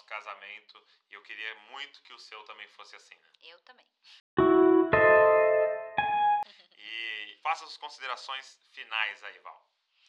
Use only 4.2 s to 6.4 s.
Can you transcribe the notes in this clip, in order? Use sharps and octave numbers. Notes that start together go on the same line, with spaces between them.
E4 F#4
A4 C5 D#5 E5
G#5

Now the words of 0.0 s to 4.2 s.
casamento e eu queria muito que o seu também fosse assim, né? Eu também.